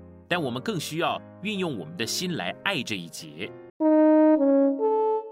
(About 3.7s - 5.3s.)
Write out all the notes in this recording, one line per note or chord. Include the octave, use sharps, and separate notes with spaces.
D#4
C#4
A4